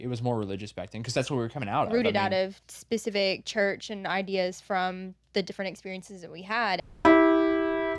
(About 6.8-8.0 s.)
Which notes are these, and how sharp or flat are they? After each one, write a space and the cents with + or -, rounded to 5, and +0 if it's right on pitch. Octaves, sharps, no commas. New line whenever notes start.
E4 -15 G4 +0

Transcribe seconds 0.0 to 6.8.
It was more religious back then because that's what we were coming out of. rooted I out of specific church and ideas from the different experiences that we had,